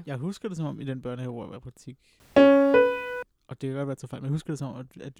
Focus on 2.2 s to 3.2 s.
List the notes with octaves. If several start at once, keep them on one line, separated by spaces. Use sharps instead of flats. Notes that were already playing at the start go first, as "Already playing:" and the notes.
C#4
B4